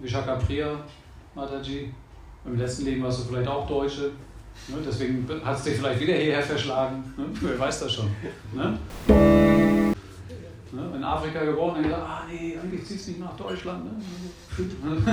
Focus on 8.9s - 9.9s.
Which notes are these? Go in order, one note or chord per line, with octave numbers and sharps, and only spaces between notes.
D2 E3 G#3 A#3 D4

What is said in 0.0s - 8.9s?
Vishaka Priya, Mataji. Im letzten Leben warst du vielleicht auch Deutsche. Ne? Deswegen hat es dich vielleicht wieder hierher verschlagen. Ne? Wer weiß das schon.